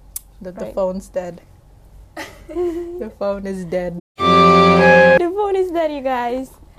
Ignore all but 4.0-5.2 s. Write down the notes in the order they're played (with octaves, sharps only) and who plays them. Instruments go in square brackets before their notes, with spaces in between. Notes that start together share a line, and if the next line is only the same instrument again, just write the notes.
[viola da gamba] F2 F#3 G4 [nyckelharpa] D6
[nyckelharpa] C5 G#5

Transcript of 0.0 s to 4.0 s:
the, the Right. phone's dead. the phone is dead.